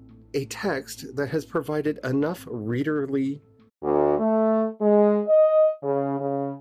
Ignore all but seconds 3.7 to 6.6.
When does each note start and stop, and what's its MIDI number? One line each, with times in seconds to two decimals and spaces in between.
3.83 4.18 38
4.19 4.68 57
4.81 5.20 56
5.28 5.68 75
5.82 6.18 49
6.20 6.51 49